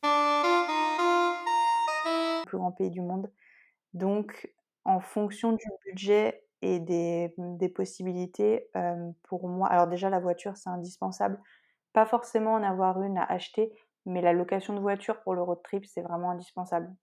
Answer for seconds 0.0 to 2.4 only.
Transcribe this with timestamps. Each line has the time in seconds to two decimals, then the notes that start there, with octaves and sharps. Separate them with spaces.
0.04 D4
0.43 F4
0.69 D#4
0.99 F4
1.47 A#5
1.88 D#5
2.05 E4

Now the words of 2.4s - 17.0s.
plus grand pays du monde, donc en fonction du budget et des, possibilités, euh, pour moi, alors déjà la voiture c'est indispensable, pas forcément en avoir une à acheter, mais la location de voiture pour le road trip c'est vraiment indispensable.